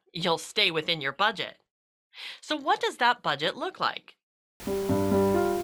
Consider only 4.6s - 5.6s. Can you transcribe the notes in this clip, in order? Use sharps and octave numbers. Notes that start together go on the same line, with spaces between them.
G3
G2
G3
F4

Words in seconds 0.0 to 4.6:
You'll stay within your budget. So, what does that budget look like?